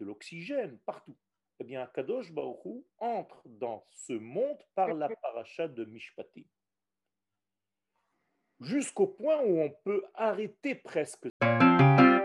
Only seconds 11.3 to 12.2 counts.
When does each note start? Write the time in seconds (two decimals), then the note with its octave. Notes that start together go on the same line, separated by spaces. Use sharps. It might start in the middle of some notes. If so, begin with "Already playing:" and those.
11.41 A#2 C#5
11.60 F3 C4
11.79 C#3 G4
11.98 G3 C4 F4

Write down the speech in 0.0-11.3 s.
de l'oxygène partout. Eh bien, Akadosh Baruch entre dans ce monde par la paracha de Mishpati. Jusqu'au point où on peut arrêter presque